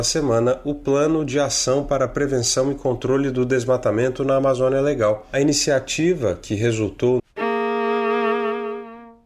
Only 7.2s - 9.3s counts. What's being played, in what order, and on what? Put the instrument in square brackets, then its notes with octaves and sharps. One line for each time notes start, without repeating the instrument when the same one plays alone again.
[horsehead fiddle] A#3 [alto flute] G#4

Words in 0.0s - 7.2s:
semana o Plano de Ação para a Prevenção e Controle do Desmatamento na Amazônia Legal. A iniciativa, que resultou